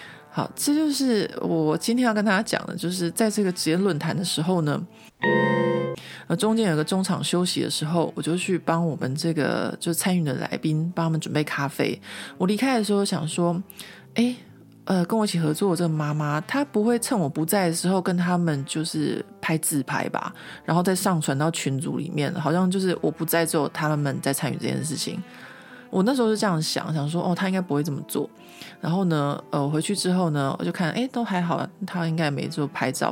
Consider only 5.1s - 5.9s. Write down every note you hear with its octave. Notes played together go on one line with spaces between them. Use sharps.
C#3 F#3 G#3 A3 F4 B4 C5 A#5